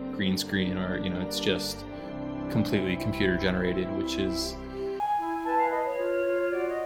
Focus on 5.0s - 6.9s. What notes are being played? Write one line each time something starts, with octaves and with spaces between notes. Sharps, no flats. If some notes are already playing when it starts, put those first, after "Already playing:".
Already playing: G#5
E4
B4 A5
F5
B4 D#5
C#5
F4
F4
C#5
F#4 D5
D#5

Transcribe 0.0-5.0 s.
green screen or you know, it's just completely computer generated, which is